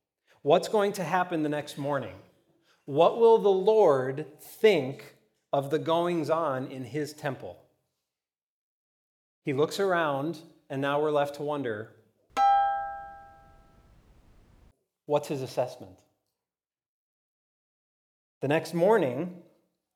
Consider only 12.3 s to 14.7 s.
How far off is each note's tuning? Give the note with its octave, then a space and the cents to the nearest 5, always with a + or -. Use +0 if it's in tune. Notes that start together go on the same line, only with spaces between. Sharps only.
E5 +0 G5 +30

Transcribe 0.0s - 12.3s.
What's going to happen the next morning? What will the Lord think of the goings on in his temple? He looks around, and now we're left to wonder